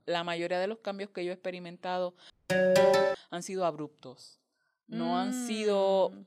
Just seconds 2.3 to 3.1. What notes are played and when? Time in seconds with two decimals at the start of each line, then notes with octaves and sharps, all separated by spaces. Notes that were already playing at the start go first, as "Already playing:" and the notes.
2.50 F#3
2.76 G3
2.93 A4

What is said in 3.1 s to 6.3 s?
han sido abruptos. No han sido mm.